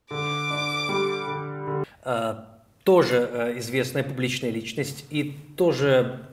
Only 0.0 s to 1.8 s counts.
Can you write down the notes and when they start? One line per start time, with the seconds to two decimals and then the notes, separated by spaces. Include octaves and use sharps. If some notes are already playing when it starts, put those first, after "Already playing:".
0.11 D3 D6
0.51 D4
0.89 G3
1.28 D3
1.67 D3